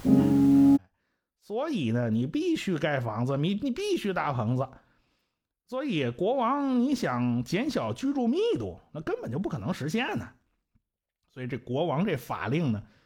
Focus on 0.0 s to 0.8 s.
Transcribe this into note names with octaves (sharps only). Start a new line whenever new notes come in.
F#2 C#3 G#3 C4
D#4
C#4